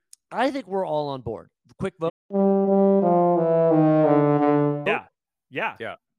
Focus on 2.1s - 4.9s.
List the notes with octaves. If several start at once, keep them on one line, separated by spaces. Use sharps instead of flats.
G3
G3
F3
E3
D#3
D3
D3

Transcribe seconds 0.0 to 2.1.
I think we're all on board. Quick vote.